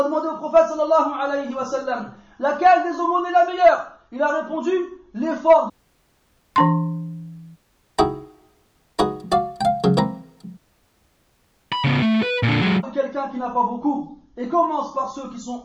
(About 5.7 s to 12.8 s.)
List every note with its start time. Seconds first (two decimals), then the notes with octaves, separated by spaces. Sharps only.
6.56 E3 D4 C6
7.99 D#4 E4 F#4 G#4 G5
8.99 D#4 F#4 G#4 B4 D#5 F#5
9.32 F#4 D5 F5
9.61 F5 G5
9.84 C#3 F#3
9.97 E3 C4 B4 A#5
11.72 B5
11.84 C#3 B3
12.02 A3
12.22 B4
12.43 A#2 D3
12.61 F#3 G#3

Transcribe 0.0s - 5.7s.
a demandé au prophète sallallahu alayhi wa sallam, Laquelle des aumônes est la meilleure? Il a répondu l'effort